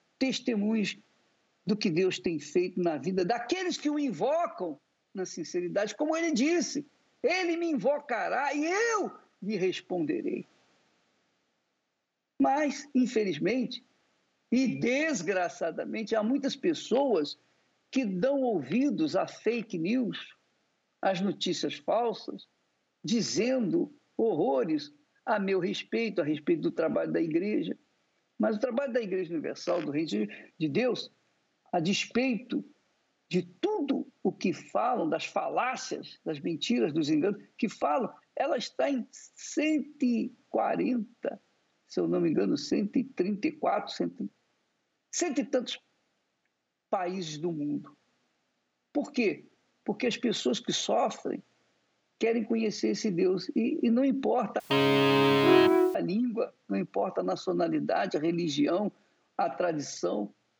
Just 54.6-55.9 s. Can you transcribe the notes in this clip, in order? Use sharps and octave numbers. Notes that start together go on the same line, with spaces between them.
C#3 G#3 D#4
E4 F#4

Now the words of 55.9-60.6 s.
a língua, não importa a nacionalidade, a religião, a tradição.